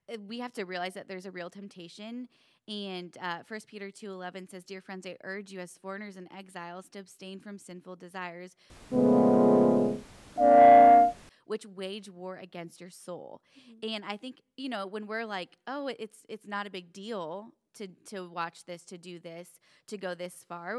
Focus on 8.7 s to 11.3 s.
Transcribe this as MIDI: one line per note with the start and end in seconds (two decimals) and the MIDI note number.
8.93 9.97 46
8.93 9.97 49
8.93 9.97 53
8.93 9.97 56
8.93 9.97 57
8.93 9.97 59
10.39 11.05 58
10.39 11.05 60
10.39 11.05 62
10.39 11.05 74
10.39 11.05 77